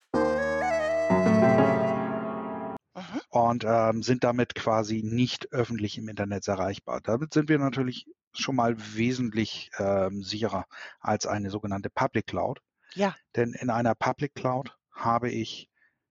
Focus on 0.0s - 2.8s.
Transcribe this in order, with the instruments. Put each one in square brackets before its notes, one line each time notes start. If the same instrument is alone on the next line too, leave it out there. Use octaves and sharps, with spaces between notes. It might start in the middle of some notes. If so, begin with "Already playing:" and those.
[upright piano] D#2 D#3 [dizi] C5
[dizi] C#5
F#5
E5
D#5
E5
[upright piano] F#2 F#3
A2 A3
C3 C4
C#3 C#4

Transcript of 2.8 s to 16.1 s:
Mhm. Und ähm, sind damit quasi nicht öffentlich im Internet erreichbar. Damit sind wir natürlich schon mal wesentlich ähm, sicherer als eine sogenannte Public Cloud. Ja. Denn in einer Public Cloud habe ich